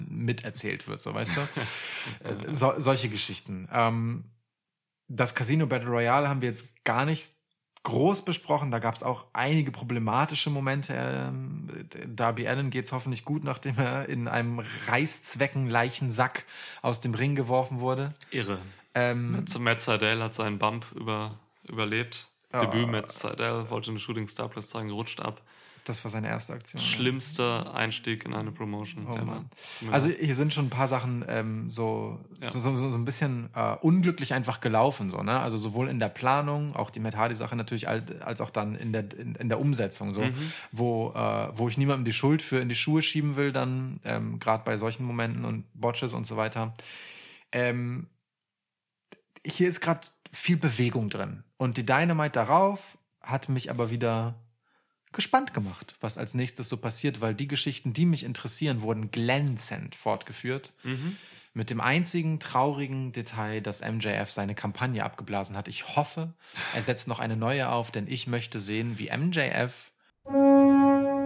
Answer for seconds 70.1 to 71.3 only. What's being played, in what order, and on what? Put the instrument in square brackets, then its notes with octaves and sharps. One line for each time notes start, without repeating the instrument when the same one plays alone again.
[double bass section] C#4